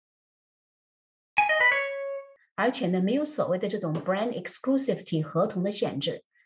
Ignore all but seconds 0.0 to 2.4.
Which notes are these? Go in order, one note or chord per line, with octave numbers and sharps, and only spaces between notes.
G#5
D#5
B4
C#5